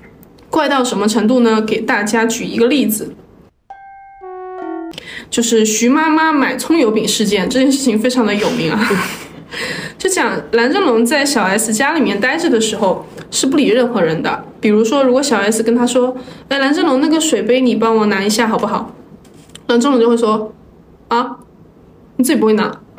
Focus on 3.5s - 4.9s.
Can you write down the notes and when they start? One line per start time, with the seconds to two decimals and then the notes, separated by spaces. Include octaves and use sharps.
3.70 G5
4.22 F#4
4.58 E4 F5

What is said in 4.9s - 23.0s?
就是徐妈妈买葱油饼事件，这件事情非常的有名啊。就讲蓝正龙在小 S 家里面待着的时候是不理任何人的，比如说如果小 S 跟他说：“哎，蓝正龙那个水杯你帮我拿一下好不好？”蓝正龙就会说：“啊。”你自己不会拿。